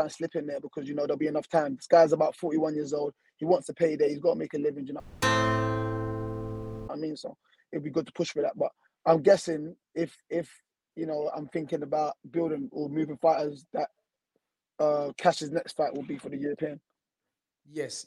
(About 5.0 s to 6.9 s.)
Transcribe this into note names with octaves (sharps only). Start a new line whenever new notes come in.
A2 C4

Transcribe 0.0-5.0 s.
and slip in there because, you know, there'll be enough time. This guy's about 41 years old. He wants to pay there. He's got to make a living. Do you know